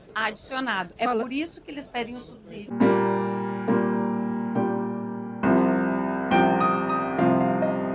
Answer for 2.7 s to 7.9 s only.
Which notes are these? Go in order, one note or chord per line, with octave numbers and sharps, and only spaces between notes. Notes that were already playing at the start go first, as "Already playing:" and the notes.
Already playing: A#2 G3 A#3
A#2 G3 A#3
A#2 G3 A#3
A#2 G3 A#3 G5
C2 C3 F3
C2 C3 F3 G5
D#6
D#6
C2 C3 F3 F5
F5
D#5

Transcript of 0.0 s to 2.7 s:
adicionado. É Fala... por isso que eles pedem o subsídio.